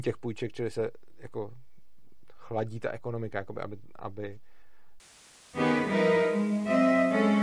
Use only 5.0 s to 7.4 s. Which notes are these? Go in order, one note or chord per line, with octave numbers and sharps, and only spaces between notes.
D#3 B3 C#4 G4 G#4 B4
F3 G3 D#4 E4 A#4 B4
G#3
F#3 C4 D#5 E5
G#3 C#4 A4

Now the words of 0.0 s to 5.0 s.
těch půjček, čili se jako chladí ta ekonomika, jakoby, aby, aby